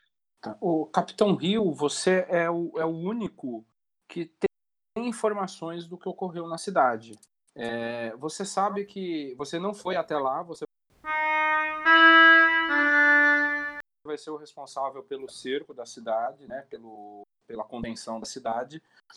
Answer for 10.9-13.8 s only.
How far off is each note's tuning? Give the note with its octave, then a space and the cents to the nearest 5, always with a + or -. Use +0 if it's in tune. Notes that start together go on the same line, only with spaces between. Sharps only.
D#4 -10
E4 -10
D4 -10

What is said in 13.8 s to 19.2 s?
vai ser o responsável pelo cerco da cidade, né? Pelo, pela contenção da cidade.